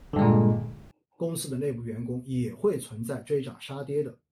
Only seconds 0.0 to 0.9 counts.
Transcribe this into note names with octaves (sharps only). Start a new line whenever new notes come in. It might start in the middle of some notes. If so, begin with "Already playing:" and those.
G2 A#2 D3 G#3